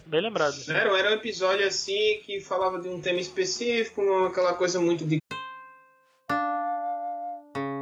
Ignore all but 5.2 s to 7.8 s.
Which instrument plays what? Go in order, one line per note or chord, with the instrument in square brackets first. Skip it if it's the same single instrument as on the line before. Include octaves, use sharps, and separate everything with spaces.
[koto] C5
[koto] D4 [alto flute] F5
[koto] C#3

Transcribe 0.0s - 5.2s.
Bem lembrado. Era, era um episódio assim que falava de um tema específico, aquela coisa muito de